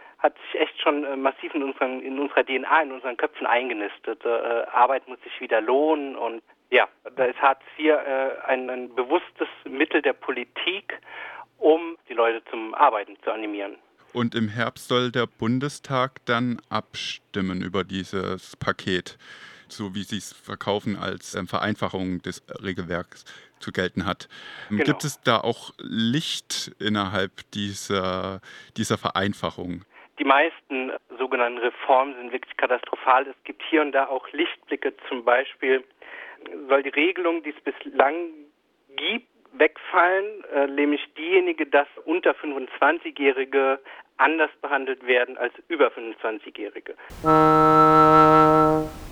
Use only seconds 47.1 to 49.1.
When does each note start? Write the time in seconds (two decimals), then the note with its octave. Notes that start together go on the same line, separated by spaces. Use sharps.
47.26 D#3 E6